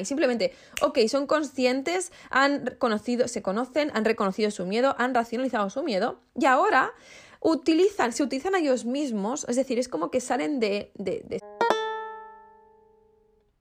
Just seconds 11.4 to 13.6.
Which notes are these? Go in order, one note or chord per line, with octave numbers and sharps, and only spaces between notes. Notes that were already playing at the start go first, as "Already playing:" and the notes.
Already playing: G#3
A#4
A4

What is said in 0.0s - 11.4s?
simplemente, ok, son conscientes, han conocido, se conocen, han reconocido su miedo, han racionalizado su miedo y ahora utilizan, se utilizan a ellos mismos, es decir, es como que salen de, de,